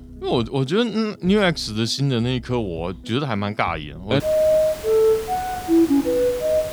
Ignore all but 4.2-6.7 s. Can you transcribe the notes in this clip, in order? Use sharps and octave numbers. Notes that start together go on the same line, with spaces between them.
D#5
A4
F#5
E4
C#4
B4
D#5